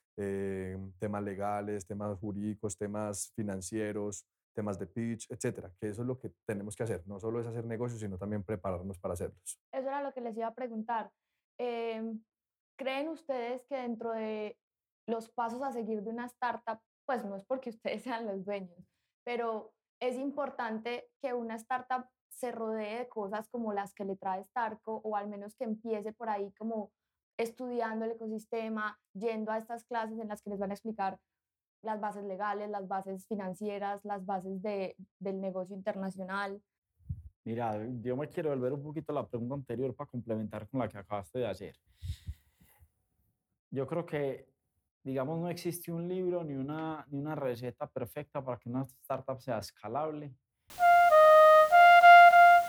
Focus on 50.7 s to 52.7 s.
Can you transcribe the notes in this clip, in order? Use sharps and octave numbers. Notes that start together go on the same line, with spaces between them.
F5
D#5
F5
F5
F5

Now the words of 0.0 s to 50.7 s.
eh, temas legales, temas jurídicos, temas financieros, temas de pitch, etcétera, que eso es lo que tenemos que hacer. No solo es hacer negocios, sino también prepararnos para hacerlos. Eso era lo que les iba a preguntar. Em, ¿Creen ustedes que dentro de los pasos a seguir de una startup, pues no es porque ustedes sean los dueños, pero es importante que una startup se rodee de cosas como las que le trae Starco o al menos que empiece por ahí como estudiando el ecosistema, yendo a estas clases en las que les van a explicar las bases legales, las bases financieras, las bases de, del negocio internacional. Mira, yo me quiero volver un poquito a la pregunta anterior para complementar con la que acabaste de hacer. Yo creo que, digamos, no existe un libro ni una, ni una receta perfecta para que una startup sea escalable